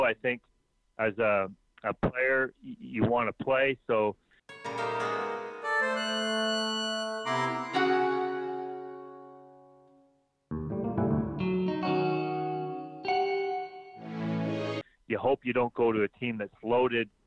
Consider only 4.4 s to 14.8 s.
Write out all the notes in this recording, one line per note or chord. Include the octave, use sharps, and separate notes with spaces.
C#5
A#2 C#3 G3 A#5
A#3 D#4 G4 C5 E5 F5
G#3 A#3 B3 F#4 G#4
A4 D5
A3 C5
F#6
C3 B3 E4 A#5 C6 D6
C#3 C#4 F#4 G#4 F#5
D#2
A2 G3
A#3 F4
A2 C3 G3 E4 F#5 G#5
D2
F#3
D#4
D#3 C#4 F#4
G4 F#5
A2 E3 C#4
D#4 G#4 C#5 D#5